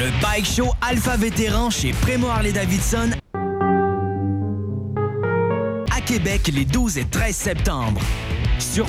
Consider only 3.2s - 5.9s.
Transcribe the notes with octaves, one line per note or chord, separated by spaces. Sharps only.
F#2 G4
F#2 G4
G2
G2
G#3
C3
G#2 G#4
F3 A#4
A3 C#5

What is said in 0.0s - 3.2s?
Le Bike Show Alpha Vétéran chez Prémo Harley-Davidson